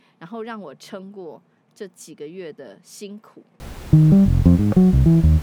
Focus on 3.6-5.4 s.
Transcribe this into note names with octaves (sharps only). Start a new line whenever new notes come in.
D#3
G3
F1
F2
G#2
F#3
C2
E3
D#2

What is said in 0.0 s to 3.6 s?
然后让我撑过这几个月的辛苦。